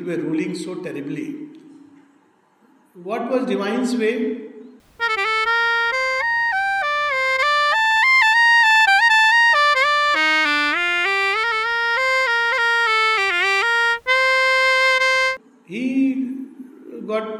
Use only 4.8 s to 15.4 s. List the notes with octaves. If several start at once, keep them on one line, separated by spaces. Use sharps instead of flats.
A#4
A4
G4
A4
A#4
C5
A#5
G5
D5
C5
C5
D5
A5
C6
A5
A#5
A5
G5
A#5
A5
A#5
D5
C5
D5
D#4
D4
F4
G4
A4
A#4
A4
A#4
C5
A#4
C5
A#4
A4
G4
F4
G4
A#4
C5
C5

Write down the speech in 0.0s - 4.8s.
were ruling so terribly. What was divine's way?